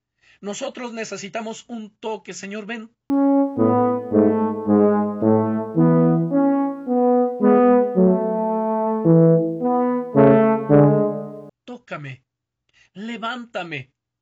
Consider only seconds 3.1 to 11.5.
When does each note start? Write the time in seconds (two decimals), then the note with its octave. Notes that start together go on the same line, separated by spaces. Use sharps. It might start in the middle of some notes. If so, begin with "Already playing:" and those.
Already playing: C#4
3.58 A2 B3
4.12 G#2 A3
4.67 G#2 G#3
5.22 A2 A3
5.76 E3 B3
6.31 C#4
6.86 B3
7.41 G#3 B3
7.96 F#3 A3
9.05 E3
9.61 B3
10.15 C#3 A3
10.70 D3 G#3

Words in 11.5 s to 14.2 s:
tócame, levántame,